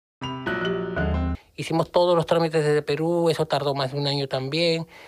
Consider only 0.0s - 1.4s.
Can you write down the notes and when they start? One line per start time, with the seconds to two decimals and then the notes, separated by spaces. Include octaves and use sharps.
0.21 C3 B5 F7
0.46 A#1 F#3 F#6
0.61 F3 G4
0.97 D#2 D3 F3 G#3
1.14 C4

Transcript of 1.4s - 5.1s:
hicimos todos los trámites desde Perú, eso tardó más de un año también,